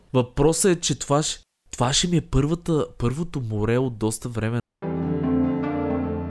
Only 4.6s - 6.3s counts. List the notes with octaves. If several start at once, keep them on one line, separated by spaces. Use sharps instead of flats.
F2 E3 G3
D3
F2 A3 C4
F2
F2 A#3 D4
F2
A3 C4
F2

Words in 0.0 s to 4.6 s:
Въпросът е, че това ще, това ще ми е първата, първото море от доста време